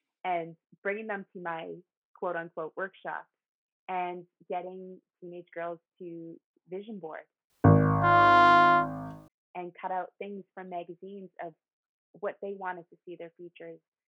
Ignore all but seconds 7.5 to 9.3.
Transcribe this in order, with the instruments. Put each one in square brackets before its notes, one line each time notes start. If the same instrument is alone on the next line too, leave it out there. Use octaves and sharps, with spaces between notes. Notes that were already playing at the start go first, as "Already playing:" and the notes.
[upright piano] G#1
[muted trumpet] F4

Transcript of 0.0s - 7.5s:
and bringing them to my quote unquote workshops and getting teenage girls to vision board